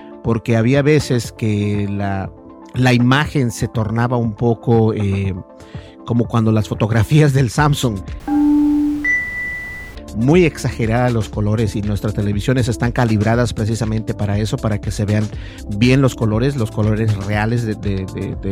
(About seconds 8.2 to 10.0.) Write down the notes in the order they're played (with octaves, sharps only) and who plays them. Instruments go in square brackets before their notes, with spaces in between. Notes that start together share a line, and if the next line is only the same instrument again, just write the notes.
[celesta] D4
B6